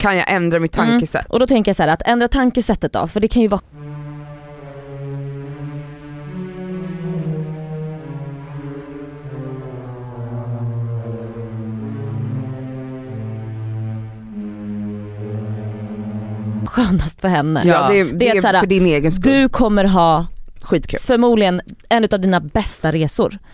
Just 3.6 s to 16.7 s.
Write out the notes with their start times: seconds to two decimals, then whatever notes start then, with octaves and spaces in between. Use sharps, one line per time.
3.71 D3
4.55 C#3
4.98 C#3
5.40 D3
6.25 F#3
6.67 E3
7.10 D#3
7.94 C#3
8.37 D3
9.21 C3
9.64 B2
10.06 A#2
10.91 A2
11.75 C#3
12.18 C3
13.03 A2
14.29 G#2
15.15 A2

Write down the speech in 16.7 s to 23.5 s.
skönast för henne. Ja, det, är- Det det är är här, för din egen skull. Du kommer ha Skitkul. förmodligen en av dina bästa resor.